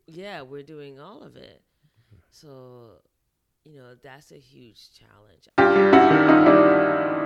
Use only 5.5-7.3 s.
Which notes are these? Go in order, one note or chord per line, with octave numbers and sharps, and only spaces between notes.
G2 F4 G4
G3
G2 E4 F#4
D#3
G2 D#4 F4
G3 D4 E4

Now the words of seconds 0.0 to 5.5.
yeah we're doing all of it so you know that's a huge challenge.